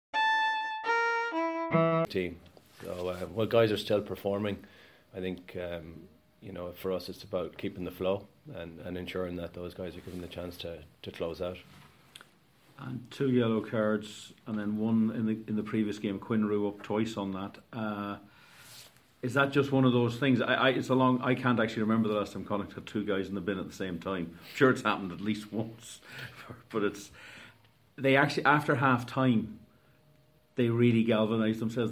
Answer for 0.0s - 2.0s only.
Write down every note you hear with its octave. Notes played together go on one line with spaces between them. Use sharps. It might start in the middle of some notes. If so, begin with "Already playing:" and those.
A5
A#4
E4
E3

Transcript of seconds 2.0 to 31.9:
team. So, uh, well, guys are still performing. I think, um, you know, for us, it's about keeping the flow and, and ensuring that those guys are given the chance to, to close out. And two yellow cards, and then one in the in the previous game. Quinn Roux up twice on that. Uh, is that just one of those things? I, I, it's a long. I can't actually remember the last time Connacht had two guys in the bin at the same time. I'm sure it's happened at least once, but it's they actually after half time they really galvanised themselves.